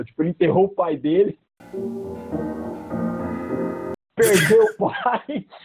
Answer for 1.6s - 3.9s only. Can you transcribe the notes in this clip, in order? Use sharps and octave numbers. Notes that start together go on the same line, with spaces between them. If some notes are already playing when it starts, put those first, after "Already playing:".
Already playing: A#1
A#2 G3
F1
D#2 D#3 A#3 D#4
A#1
A#2 F3 D#4
F2
C3 F3 A#3 D#4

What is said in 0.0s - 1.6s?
Tipo, ele enterrou o pai dele,